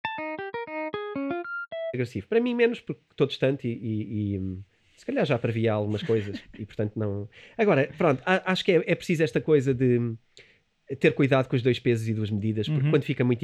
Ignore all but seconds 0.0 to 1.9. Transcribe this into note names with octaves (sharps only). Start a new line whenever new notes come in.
A5
D#4
G4
A#4
D#4
G#4
C#4
F4
F6
E5